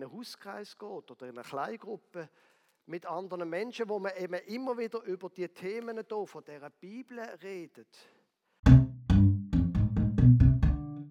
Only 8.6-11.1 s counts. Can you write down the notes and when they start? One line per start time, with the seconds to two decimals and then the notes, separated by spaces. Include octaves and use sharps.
8.66 C3
9.10 G2
9.53 F2
9.75 G#2
9.97 G#2
10.18 B2
10.40 C3
10.62 D3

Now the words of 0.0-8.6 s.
einen Hauskreis geht oder in eine Kleingruppe mit anderen Menschen, wo man eben immer wieder über die Themen hier von der Bibel redet